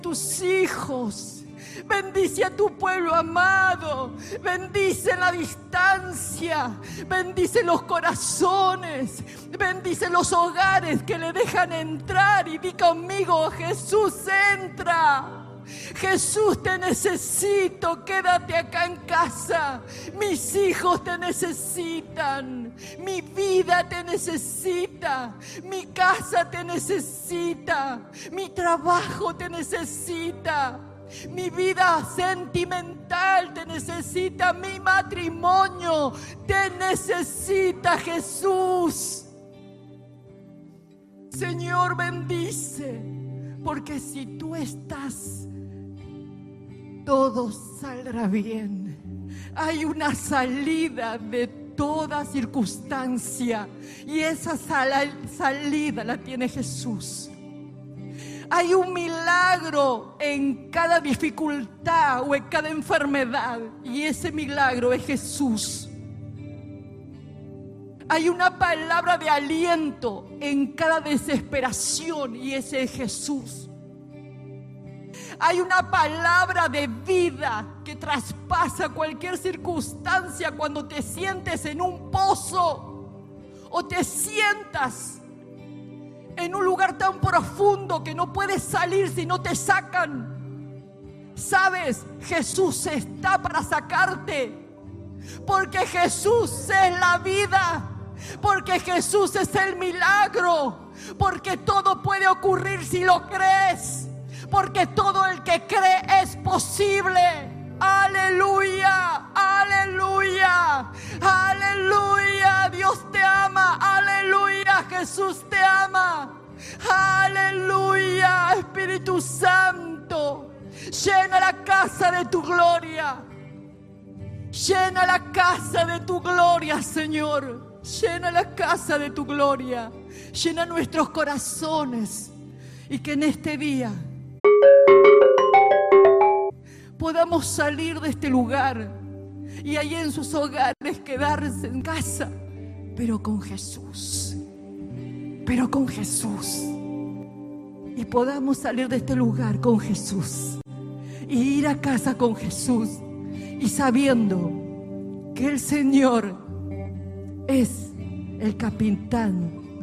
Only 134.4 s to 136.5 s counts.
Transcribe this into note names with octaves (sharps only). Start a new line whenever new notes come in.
G#4
C#5
G4
G#4
C5
C6
G5
D5
G4
E5
G#5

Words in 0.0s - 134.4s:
tus hijos. Bendice a tu pueblo amado. Bendice la distancia. Bendice los corazones. Bendice los hogares que le dejan entrar. Y di conmigo, Jesús, entra. Jesús, te necesito, quédate acá en casa. Mis hijos te necesitan, mi vida te necesita, mi casa te necesita, mi trabajo te necesita. Mi vida sentimental te necesita, mi matrimonio te necesita, Jesús. Señor, bendice, porque si tú estás todo saldrá bien. Hay una salida de toda circunstancia y esa salida la tiene Jesús. Hay un milagro en cada dificultad o en cada enfermedad y ese milagro es Jesús. Hay una palabra de aliento en cada desesperación y ese es Jesús hay una palabra de vida que traspasa cualquier circunstancia cuando te sientes en un pozo o te sientas en un lugar tan profundo que no puedes salir si no te sacan. Sabes, Jesús está para sacarte. Porque Jesús es la vida. Porque Jesús es el milagro. Porque todo puede ocurrir si lo crees. Porque todo el que cree es posible. Aleluya, aleluya, aleluya. Dios te ama, aleluya. Jesús te ama. Aleluya, Espíritu Santo. Llena la casa de tu gloria. Llena la casa de tu gloria, Señor. Llena la casa de tu gloria. Llena nuestros corazones. Y que en este día